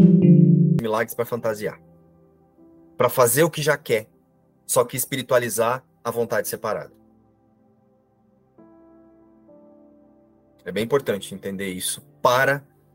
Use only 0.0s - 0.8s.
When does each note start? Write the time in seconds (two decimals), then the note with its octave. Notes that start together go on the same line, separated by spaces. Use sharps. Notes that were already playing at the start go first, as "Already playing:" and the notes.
Already playing: E3 F3 G3
0.22 D3 F3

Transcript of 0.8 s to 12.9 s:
em milagres para fantasiar. Para fazer o que já quer, só que espiritualizar a vontade separada. É bem importante entender isso para